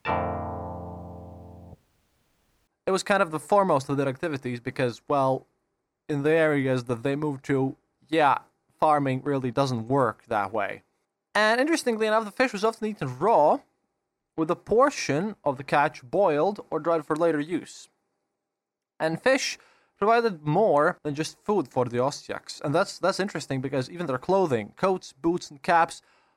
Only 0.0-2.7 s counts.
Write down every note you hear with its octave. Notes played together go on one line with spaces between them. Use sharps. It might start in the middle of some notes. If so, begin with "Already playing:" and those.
F2 A2 D3 A#4 A5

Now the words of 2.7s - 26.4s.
It was kind of the foremost of their activities because, well, in the areas that they moved to, yeah, farming really doesn't work that way. And interestingly enough, the fish was often eaten raw, with a portion of the catch boiled or dried for later use. And fish provided more than just food for the Ostyaks. And that's that's interesting because even their clothing, coats, boots, and caps,